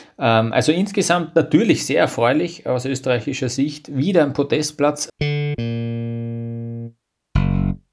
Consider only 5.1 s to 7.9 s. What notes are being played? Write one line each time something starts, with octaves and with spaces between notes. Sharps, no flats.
D3
A#2
F#1